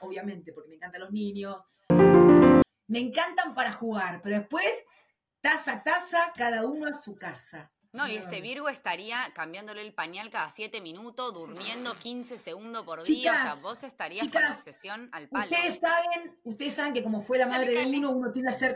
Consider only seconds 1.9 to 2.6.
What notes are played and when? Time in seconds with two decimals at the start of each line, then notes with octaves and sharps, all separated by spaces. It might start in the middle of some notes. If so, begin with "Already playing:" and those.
Already playing: D3 F3 A#3 C5
1.99 G4
2.14 F4
2.29 D4
2.42 C4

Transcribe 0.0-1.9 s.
obviamente, porque me encantan los niños,